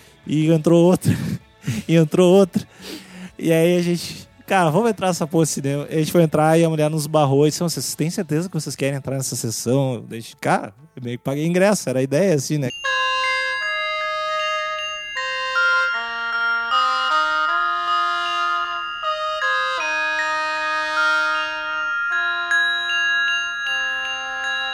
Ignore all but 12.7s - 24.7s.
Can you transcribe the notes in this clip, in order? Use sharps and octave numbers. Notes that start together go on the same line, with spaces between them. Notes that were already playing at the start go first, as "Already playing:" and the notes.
Already playing: F7
C5 G#6
C7
D#5 G#6
G#6
F7
F7
C5 A#6
F6
A#3 A#6
A#3 F6
C4 D#6
D#4 D#6
F4 G#6
D#6
F7
D#6
D#5 D#6
C5 G#6
D#4 D#7
A#6
A#6
F6
F7
F7
F4 G#6
G#6
F7
F7
C4 F7
F7
G#6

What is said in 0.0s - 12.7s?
E entrou outra, e entrou outra. E aí a gente, cara, vamos entrar nessa porra de cinema. A gente foi entrar e a mulher nos barrou e disse: vocês têm certeza que vocês querem entrar nessa sessão? Eu cara, eu meio que paguei ingresso, era a ideia, assim, né?